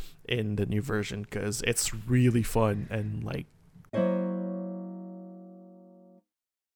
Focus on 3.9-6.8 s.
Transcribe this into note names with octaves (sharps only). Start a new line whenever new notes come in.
F#3 A#3 E4 C5 C#5 D#5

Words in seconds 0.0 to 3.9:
in the new version because it's really fun and like